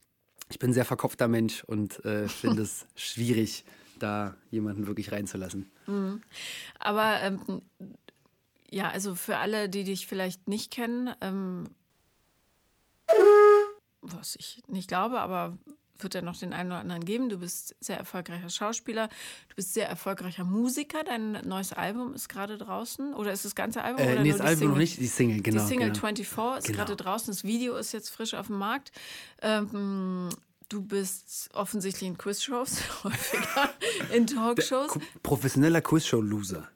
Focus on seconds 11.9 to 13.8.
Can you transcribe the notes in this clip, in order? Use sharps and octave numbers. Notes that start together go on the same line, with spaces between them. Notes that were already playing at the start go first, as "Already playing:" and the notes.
E5
A4
F#4
G#4